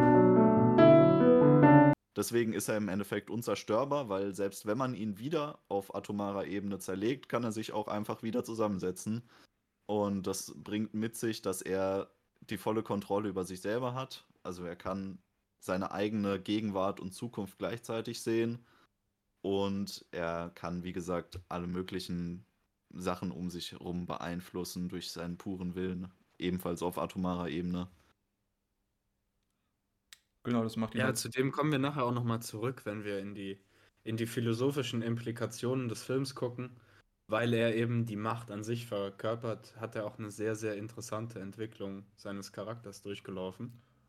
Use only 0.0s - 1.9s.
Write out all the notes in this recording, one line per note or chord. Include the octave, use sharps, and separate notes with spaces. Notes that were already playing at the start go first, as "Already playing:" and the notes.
Already playing: B2 D4
F#3
A3
B2
D3 E4
F#3
B3
D3
C#3 D4